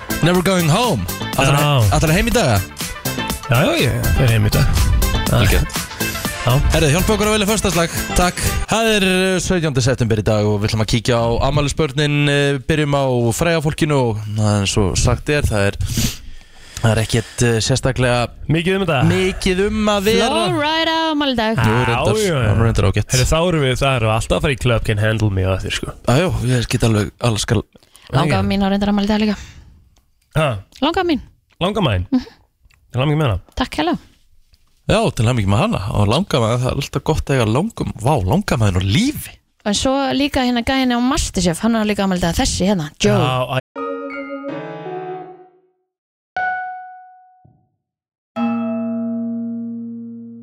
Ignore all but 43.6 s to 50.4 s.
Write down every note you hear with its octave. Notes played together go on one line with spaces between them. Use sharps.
C#4 A#4 D#6
F6 C7 C#7
D3 E3 D#4
F#4
F#5
A#2 E5